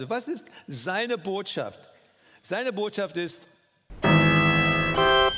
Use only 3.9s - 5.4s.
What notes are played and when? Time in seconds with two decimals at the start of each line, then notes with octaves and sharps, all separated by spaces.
4.04 G#1 E2 E5
4.97 G4 C5 E5 G6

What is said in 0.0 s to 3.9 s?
Was ist seine Botschaft? Seine Botschaft ist,